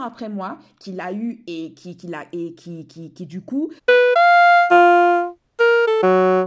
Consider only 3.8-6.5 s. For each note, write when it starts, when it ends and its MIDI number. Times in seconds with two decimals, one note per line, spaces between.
3.88 4.14 71
4.16 4.66 77
4.71 5.28 65
5.60 5.83 70
5.87 6.01 69
6.03 6.42 54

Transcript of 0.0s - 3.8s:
après moi, qui l'a eu et qui, qui l'a, et qui, qui, qui, du coup,